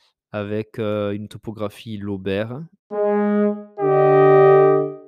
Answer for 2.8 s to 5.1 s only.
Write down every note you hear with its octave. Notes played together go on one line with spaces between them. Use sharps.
G#3
D3 G4 D#5